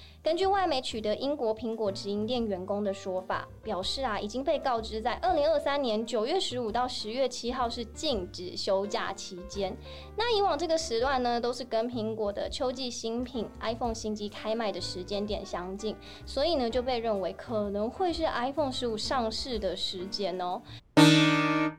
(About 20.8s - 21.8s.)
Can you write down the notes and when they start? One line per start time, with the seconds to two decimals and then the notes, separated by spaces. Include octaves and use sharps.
20.97 D#3 D4 D#4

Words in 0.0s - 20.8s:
根据外媒取得英国苹果直营店员工的说法，表示啊，已经被告知在二零二三年九月十五到十月七号是禁止休假期间。那以往这个时段呢，都是跟苹果的秋季新品 iPhone 新机开卖的时间点相近，所以呢，就被认为可能会是 iPhone 十五上市的时间哦。